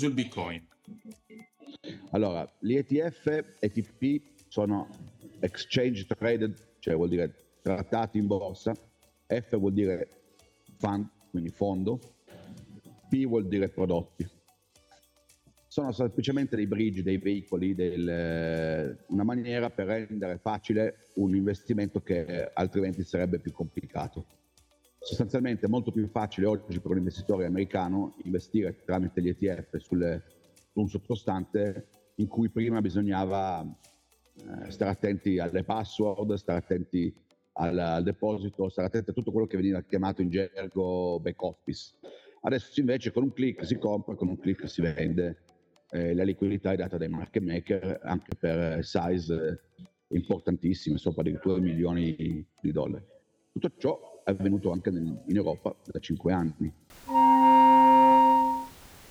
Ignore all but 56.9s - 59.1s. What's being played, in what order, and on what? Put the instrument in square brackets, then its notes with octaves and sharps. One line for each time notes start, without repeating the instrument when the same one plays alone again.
[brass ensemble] C4 A#5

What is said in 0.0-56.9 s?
sul Bitcoin. Allora, gli ETF ETP sono exchange traded, cioè vuol dire trattati in borsa, F vuol dire fund, quindi fondo, P vuol dire prodotti. Sono semplicemente dei bridge, dei veicoli, del, una maniera per rendere facile un investimento che altrimenti sarebbe più complicato. Sostanzialmente è molto più facile oggi per un investitore americano investire tramite gli ETF sul, su un sottostante in cui prima bisognava eh, stare attenti alle password, stare attenti al, al, deposito, stare attenti a tutto quello che veniva chiamato in gergo back office. Adesso invece con un click si compra, con un click si vende. Eh, la liquidità è data dai market maker anche per size importantissime, sopra di 2 milioni di dollari. Tutto ciò è avvenuto anche in Europa da 5 anni.